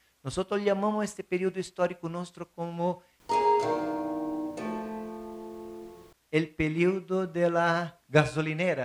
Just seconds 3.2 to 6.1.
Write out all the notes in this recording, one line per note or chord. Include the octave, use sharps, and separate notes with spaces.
A#3 G#4 A#5
E2 G2 D#3
F3 A3